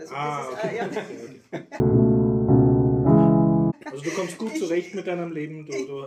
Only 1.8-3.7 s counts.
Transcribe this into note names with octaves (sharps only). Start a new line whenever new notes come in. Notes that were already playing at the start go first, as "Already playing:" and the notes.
Already playing: C#2 B2 A3
C#2 B2 A3
C#2 B2 A3
C#3 E3 G#3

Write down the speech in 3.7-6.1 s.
Also du kommst gut Ich- zurecht mit deinem Leben. Du, Ich